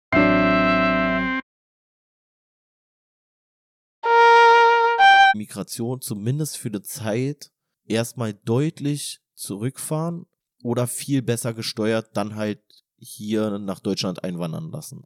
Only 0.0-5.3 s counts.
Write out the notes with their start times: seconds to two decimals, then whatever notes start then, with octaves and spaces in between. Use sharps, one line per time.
0.12 A1 F#3 C4 D4 E5 C7
4.07 A#4
5.00 G5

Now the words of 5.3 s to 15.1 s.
Migration zumindest für die Zeit erstmal deutlich zurückfahren oder viel besser gesteuert dann halt hier nach Deutschland einwandern lassen.